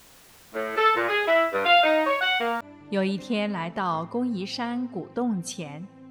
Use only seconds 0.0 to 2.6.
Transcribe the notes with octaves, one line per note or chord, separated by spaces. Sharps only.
A2
A4
A#2
G#4
E4
G2
F5
D#4
C#5
F#5
A#3